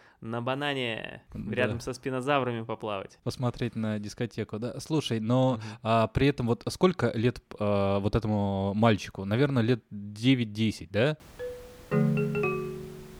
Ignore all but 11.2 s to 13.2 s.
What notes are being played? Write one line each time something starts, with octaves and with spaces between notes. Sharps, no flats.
B4
D3 F3 A3 G#4
G#4
G#4
F#4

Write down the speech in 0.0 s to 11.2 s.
на банане Да. рядом со спинозаврами поплавать? Посмотреть на дискотеку, да. Слушай, но а, при этом вот сколько лет а, вот этому мальчику? Наверное, лет 9-10, да?